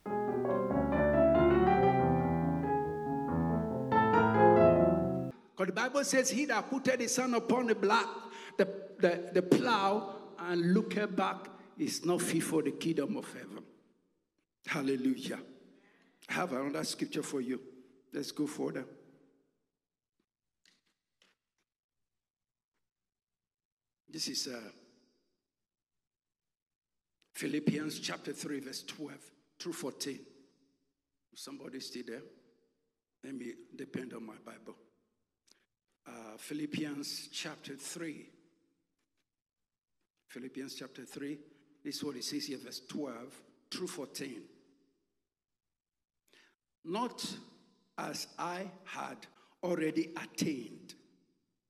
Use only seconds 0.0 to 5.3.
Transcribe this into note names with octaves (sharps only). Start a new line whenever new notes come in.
B2 G#3 G#4
B2 G4
C#5
G3 C4 C5
D2 C#4 C#5
D2 D4 D5
C#3 E4 E5
D2 F4 F5
F#4 F#5
F#3
G4 G5
C3
G4 G5
E2
E2
C#3
D#2 G#4 G#5
D#2
C#3
E2
A3
C3
A2 A4 A5
A2 A#4 A#5
F3 G#4 G#5
E2 E5
D#5
F#3 E4 E5
C3